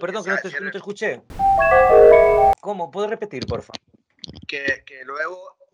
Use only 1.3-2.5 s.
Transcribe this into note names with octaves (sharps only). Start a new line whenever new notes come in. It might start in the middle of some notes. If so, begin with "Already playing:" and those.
G5
E5 C#6 G#6 E7
C5 F#5 D6 B6
G#4 A#4 D#5
E5 B5 C#7
G5